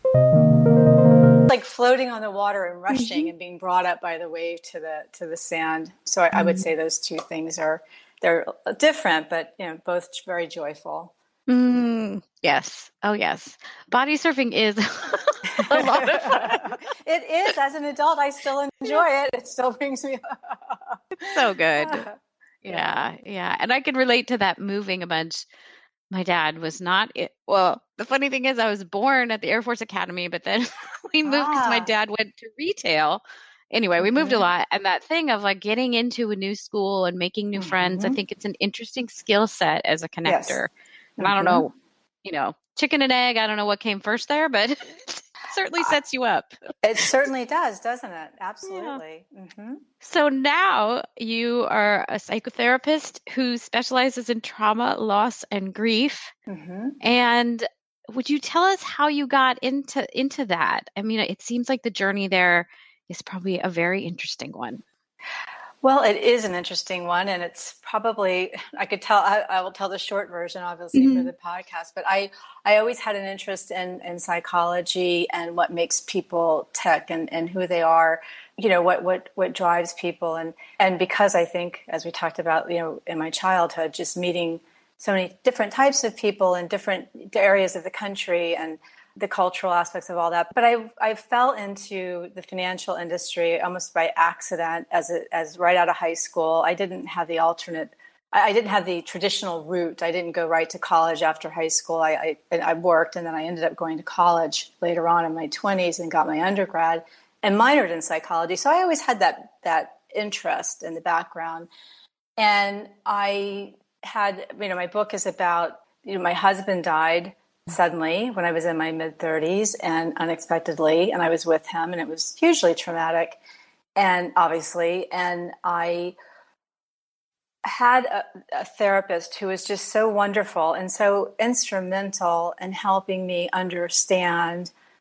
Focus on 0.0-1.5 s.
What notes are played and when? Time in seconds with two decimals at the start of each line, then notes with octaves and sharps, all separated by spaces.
0.05 C5
0.14 C3 D#5
0.33 D#3 A#3
0.50 C3
0.66 D#3 A#3 A#4
0.77 C5
0.86 C3 D#5
0.98 C5
1.05 D#3 A#3
1.11 A#4
1.23 C3 A#4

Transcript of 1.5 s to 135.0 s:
like floating on the water and rushing mm-hmm. and being brought up by the wave to the to the sand. So I. I would mm-hmm. say those two things are they're different, but you know, both very joyful. Mm, yes. Oh, yes. Body surfing is a lot of fun. it is. As an adult, I still enjoy it. It still brings me. it's so good. Yeah, yeah. And I can relate to that moving a bunch. My dad was not. It, well, the funny thing is, I was born at the Air Force Academy, but then we moved because ah. my dad went to retail anyway, we moved a lot. And that thing of like getting into a new school and making new mm-hmm. friends, I mm-hmm. think it's an interesting skill set as a connector. Yes. And mm-hmm. I don't mm-hmm. know, you know, chicken and egg, I don't know what came first there, but certainly sets you up. It certainly does, doesn't it? Absolutely. Yeah. Mm-hmm. So now you are a psychotherapist who specializes in trauma, loss, and grief. Mm-hmm. And would you tell us how you got into into that? I mean, it seems like the journey there is probably a very interesting one. Well, it is an interesting one, and it's probably I could tell. I, I will tell the short version, obviously, mm-hmm. for the podcast. But I, I always had an interest in in psychology and what makes people tick and and who they are. You know what what what drives people, and and because I think, as we talked about, you know, in my childhood, just meeting so many different types of people in different areas of the country and the cultural aspects of all that. But I I fell into the financial industry almost by accident as a, as right out of high school. I didn't have the alternate. I, didn't have the traditional route. I didn't go right to college after high school. I, I I worked and then I ended up going to college later on in my twenties and got my undergrad and minored in psychology. So I always had that that interest in the background. And I had, you know, my book is about, you know, my husband died suddenly when I was in my mid 30s and unexpectedly, and I was with him, and it was hugely traumatic, and obviously, and I had a, a, therapist who was just so wonderful and so instrumental in helping me understand